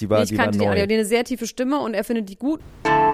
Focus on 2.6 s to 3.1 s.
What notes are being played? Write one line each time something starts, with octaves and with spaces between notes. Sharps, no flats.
F2 D3 A3 E4 A4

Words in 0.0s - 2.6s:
Die war, nee, ich die war kannte die neu. alle. Die hat eine sehr tiefe Stimme und er findet die gut.